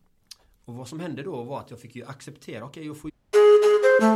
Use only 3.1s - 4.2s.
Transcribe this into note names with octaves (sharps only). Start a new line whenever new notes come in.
G#4
G#4
C5
A3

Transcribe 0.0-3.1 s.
Och vad som hände då var att jag fick ju acceptera, okej okay, jag får